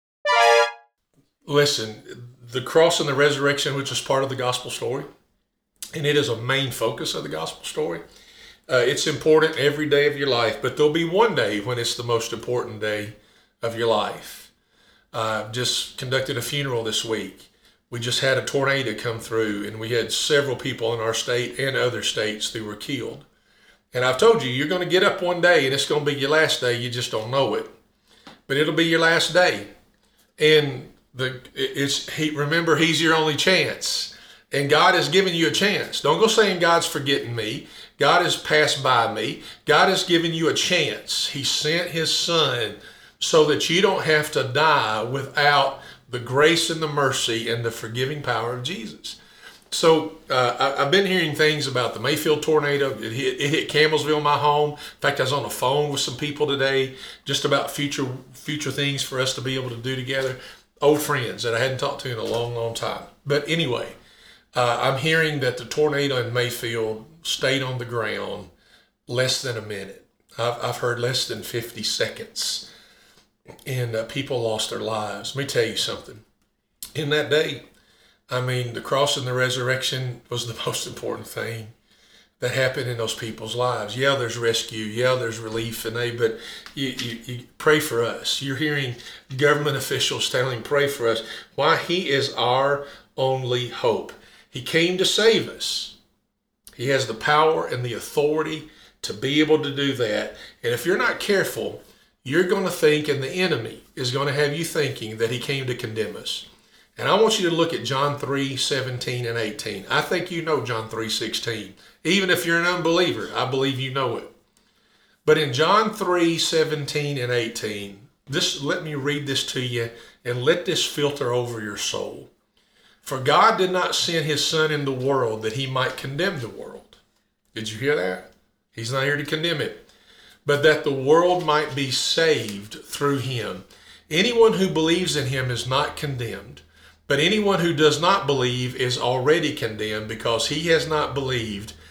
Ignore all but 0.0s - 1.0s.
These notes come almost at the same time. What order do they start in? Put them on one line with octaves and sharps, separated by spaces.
D5 B5 A#4 F5 G#5